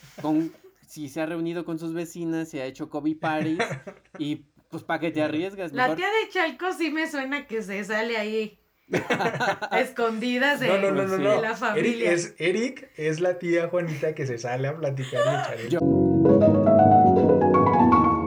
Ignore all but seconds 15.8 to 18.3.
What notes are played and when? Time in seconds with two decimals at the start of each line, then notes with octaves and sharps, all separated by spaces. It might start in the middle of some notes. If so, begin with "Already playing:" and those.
Already playing: F#2 C#3 E3 B4
15.91 F#2
16.11 C#3 E3
16.25 B4
16.29 G#2 C#5
16.41 D#5
16.47 D#3
16.54 C#5
16.66 G#2 E5
16.79 F#5
16.85 D#3
16.91 F#5
17.04 F#2
17.16 B4
17.23 D#3
17.29 B4
17.41 F#2 G#5
17.54 C#6
17.61 D#3
17.66 B5
17.73 G#5
17.79 E2 A5
17.92 C#6
17.98 D#3
18.04 C#6